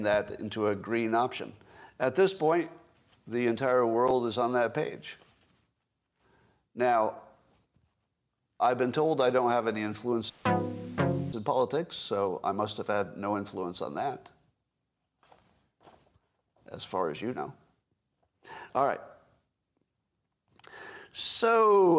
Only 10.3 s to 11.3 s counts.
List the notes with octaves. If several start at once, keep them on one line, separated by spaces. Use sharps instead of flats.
G#2 F3 B3
F#2 C#3 F3